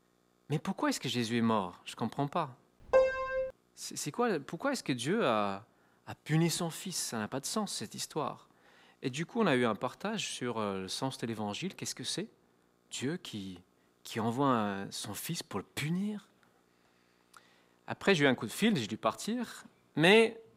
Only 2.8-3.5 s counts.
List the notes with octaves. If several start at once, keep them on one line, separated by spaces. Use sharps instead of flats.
C5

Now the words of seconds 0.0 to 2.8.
Mais pourquoi est-ce que Jésus est mort? Je ne comprends pas.